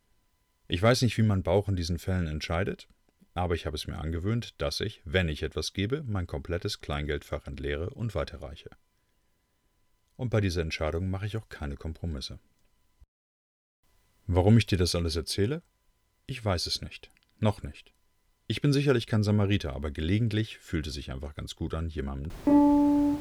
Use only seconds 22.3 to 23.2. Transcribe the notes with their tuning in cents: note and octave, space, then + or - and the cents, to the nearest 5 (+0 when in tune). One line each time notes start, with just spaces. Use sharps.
D4 -25